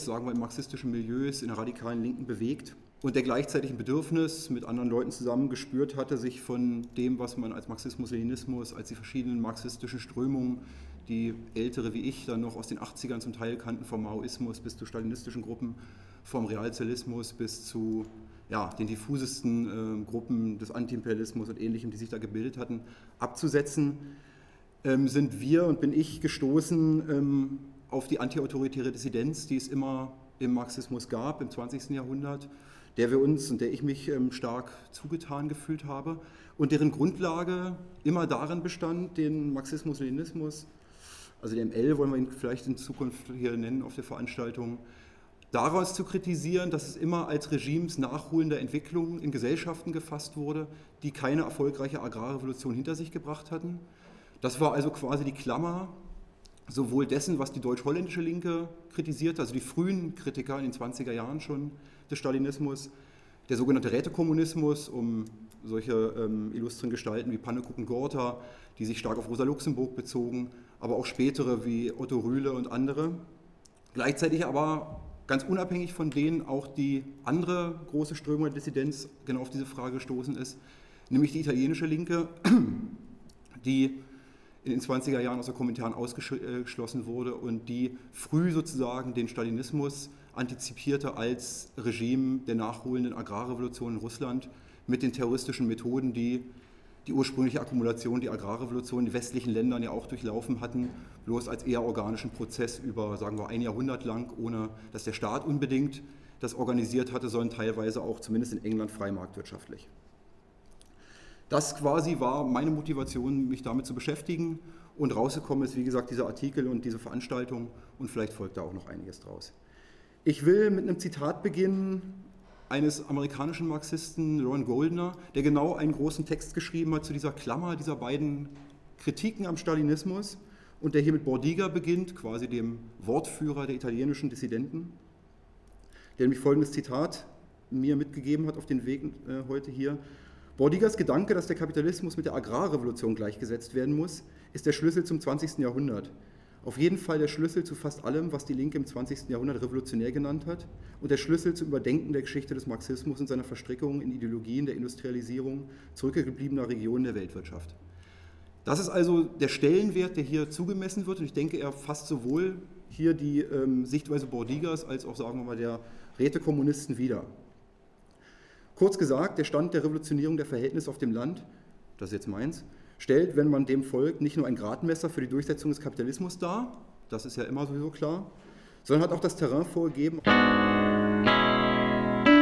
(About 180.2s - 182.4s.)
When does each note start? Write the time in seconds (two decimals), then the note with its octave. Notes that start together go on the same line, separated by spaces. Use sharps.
180.27 G#2 G#3 B3 D4 F#4
181.26 B2 G#3 C#4 E4
182.26 D4 E4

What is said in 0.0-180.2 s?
sagen wir in marxistischen Milieus, in der radikalen Linken bewegt und der gleichzeitig ein Bedürfnis mit anderen Leuten zusammen gespürt hatte, sich von dem, was man als Marxismus-Leninismus, als die verschiedenen marxistischen Strömungen, die ältere wie ich dann noch aus den 80ern zum Teil kannten, vom Maoismus bis zu stalinistischen Gruppen, vom Realsozialismus bis zu ja, den diffusesten äh, Gruppen des Antiimperialismus und ähnlichem, die sich da gebildet hatten, abzusetzen, ähm, sind wir und bin ich gestoßen ähm, auf die antiautoritäre Dissidenz, die es immer im Marxismus gab im 20. Jahrhundert, der wir uns und der ich mich ähm, stark zugetan gefühlt habe und deren Grundlage immer darin bestand, den Marxismus-Leninismus, also den ML wollen wir ihn vielleicht in Zukunft hier nennen auf der Veranstaltung, daraus zu kritisieren, dass es immer als Regimes nachholende Entwicklung in Gesellschaften gefasst wurde, die keine erfolgreiche Agrarrevolution hinter sich gebracht hatten. Das war also quasi die Klammer sowohl dessen, was die deutsch-holländische Linke kritisiert, also die frühen Kritiker in den 20er Jahren schon des Stalinismus, der sogenannte Rätekommunismus, um solche ähm, illustren Gestalten wie Pannekuchen Gorta, die sich stark auf Rosa Luxemburg bezogen, aber auch spätere wie Otto Rühle und andere. Gleichzeitig aber ganz unabhängig von denen auch die andere große Strömung der Dissidenz genau auf diese Frage gestoßen ist, nämlich die italienische Linke, die in den 20er Jahren aus der Kommentaren ausgeschlossen wurde und die früh sozusagen den Stalinismus antizipierte als Regime der nachholenden Agrarrevolution in Russland mit den terroristischen Methoden, die die ursprüngliche Akkumulation, die Agrarrevolution in westlichen Ländern ja auch durchlaufen hatten, bloß als eher organischen Prozess über, sagen wir, ein Jahrhundert lang, ohne dass der Staat unbedingt das organisiert hatte, sondern teilweise auch zumindest in England frei marktwirtschaftlich. Das quasi war meine Motivation, mich damit zu beschäftigen und rausgekommen ist, wie gesagt, dieser Artikel und diese Veranstaltung und vielleicht folgt da auch noch einiges draus. Ich will mit einem Zitat beginnen eines amerikanischen Marxisten, Ron Goldner, der genau einen großen Text geschrieben hat zu dieser Klammer dieser beiden Kritiken am Stalinismus und der hier mit Bordiga beginnt, quasi dem Wortführer der italienischen Dissidenten, der nämlich folgendes Zitat mir mitgegeben hat auf den Weg äh, heute hier. Bordigas Gedanke, dass der Kapitalismus mit der Agrarrevolution gleichgesetzt werden muss, ist der Schlüssel zum 20. Jahrhundert. Auf jeden Fall der Schlüssel zu fast allem, was die Linke im 20. Jahrhundert revolutionär genannt hat und der Schlüssel zum Überdenken der Geschichte des Marxismus und seiner Verstrickung in Ideologien der Industrialisierung zurückgebliebener Regionen der Weltwirtschaft. Das ist also der Stellenwert, der hier zugemessen wird und ich denke, er fasst sowohl hier die ähm, Sichtweise Bordigas als auch, sagen wir mal, der Rätekommunisten wieder. Kurz gesagt, der Stand der Revolutionierung der Verhältnisse auf dem Land, das ist jetzt meins, stellt, wenn man dem folgt, nicht nur ein Gradmesser für die Durchsetzung des Kapitalismus dar, das ist ja immer sowieso klar, sondern hat auch das Terrain vorgegeben,